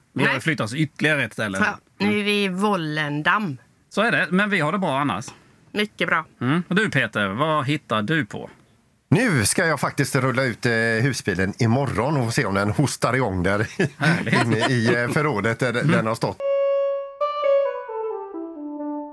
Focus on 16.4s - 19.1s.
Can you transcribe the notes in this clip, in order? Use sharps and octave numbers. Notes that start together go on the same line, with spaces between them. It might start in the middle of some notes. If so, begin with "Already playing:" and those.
Already playing: C#5
D5
C#5
B4
A4
A4
G4
E4
D4
D4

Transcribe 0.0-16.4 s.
Vi har flyttat oss ytterligare ett ställe. Ja, nu är vi i Vollendam. Så är det. Men vi har det bra annars. Mycket bra. Mm. Och du Peter, vad hittar du på? Nu ska jag faktiskt rulla ut eh, husbilen imorgon och se om den hostar igång där inne i eh, förrådet där den har stått.